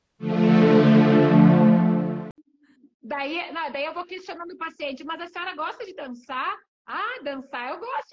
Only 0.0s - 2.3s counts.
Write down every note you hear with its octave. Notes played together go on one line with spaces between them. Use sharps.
D3 F3 A3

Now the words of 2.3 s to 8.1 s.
daí, não, daí eu vou questionando o paciente. Mas a senhora gosta de dançar? Ah, dançar eu gosto.